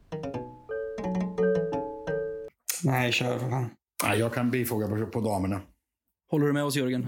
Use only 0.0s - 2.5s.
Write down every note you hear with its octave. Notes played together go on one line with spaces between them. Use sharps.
D#3
C#3
B2 D#4
A4 C#5
G#3
F#3 D#4
F#3
G#3
F#3 A4 C#5
E3
C#3 D#4
D#3 A4 C#5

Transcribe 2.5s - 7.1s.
Nej, kör för fan. Nej, jag kan bifoga på, på damerna. Håller du med oss Jörgen?